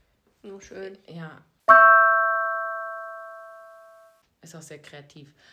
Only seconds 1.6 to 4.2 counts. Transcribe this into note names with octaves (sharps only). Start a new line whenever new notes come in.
E5 C#6 E6 G6